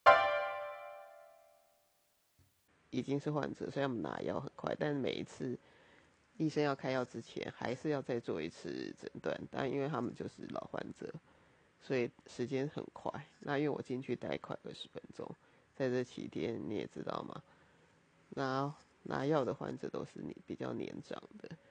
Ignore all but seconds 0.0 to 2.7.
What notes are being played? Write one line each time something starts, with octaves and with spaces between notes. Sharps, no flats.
D5 E5 F5 G5 C6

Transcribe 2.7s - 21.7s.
已经是患者，所以他们拿药很快。但是每一次医生要开药之前，还是要再做一次诊断。但因为他们就是老患者，所以时间很快。那因为我进去待快二十分钟，在这期间你也知道吗？那。拿药的患者都是你比较年长的，